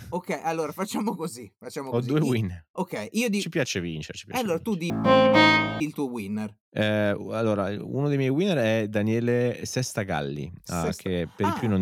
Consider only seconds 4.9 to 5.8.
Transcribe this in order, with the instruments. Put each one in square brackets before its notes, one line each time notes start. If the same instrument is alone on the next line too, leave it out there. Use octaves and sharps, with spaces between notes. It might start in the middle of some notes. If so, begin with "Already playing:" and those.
Already playing: [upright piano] A1
[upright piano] A1 [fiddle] C4
[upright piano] A1 [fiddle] D#4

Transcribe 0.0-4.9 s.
Ok, allora facciamo così. Facciamo Ho così. due win. Ok, io dico. Ci piace vincere. Ci piace Allora tu vincere.